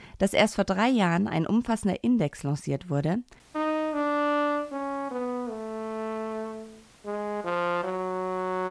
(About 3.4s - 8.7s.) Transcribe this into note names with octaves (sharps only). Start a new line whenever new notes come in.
D#4
D4
C#4
B3
A3
G#3
F3
F#3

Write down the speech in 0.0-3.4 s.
dass erst vor drei Jahren ein umfassender Index lanciert wurde,